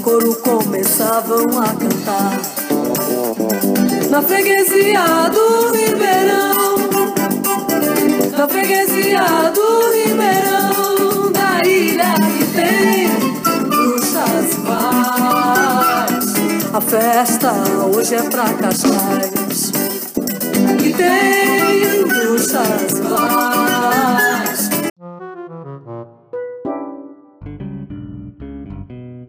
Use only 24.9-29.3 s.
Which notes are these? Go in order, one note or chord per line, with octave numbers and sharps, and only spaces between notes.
F3
F#4
F4
E3
C#3
A#2
B4
C#4 D4 E4 G4
G1 D3
C#2 C#3 F#3 G3
F1 B1 G#2 D4
C#2 C#3
F#1 G2
B2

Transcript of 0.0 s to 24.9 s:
coro começavam a cantar. Na freguesia do Ribeirão da freguesia do Ribeirão, da ilha que tem bruxas mais. A festa hoje é pra Cascais, que tem bruxas mais.